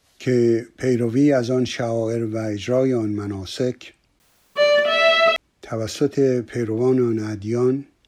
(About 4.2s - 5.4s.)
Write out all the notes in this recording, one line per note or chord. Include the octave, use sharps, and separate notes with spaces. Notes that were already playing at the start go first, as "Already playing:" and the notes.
D5
E5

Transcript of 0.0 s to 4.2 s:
که پیروی از آن شعائر و اجرای آن مناسک